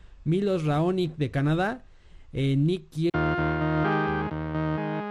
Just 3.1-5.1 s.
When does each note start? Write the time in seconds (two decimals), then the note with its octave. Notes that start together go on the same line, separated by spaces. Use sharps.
3.14 D#2 F4
3.38 D#2
3.61 D#3
3.84 G#3 G4
4.07 D#2
4.31 D#2
4.55 D#3
4.77 G#3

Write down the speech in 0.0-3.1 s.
Milos Raonic de Canadá, eh, Nick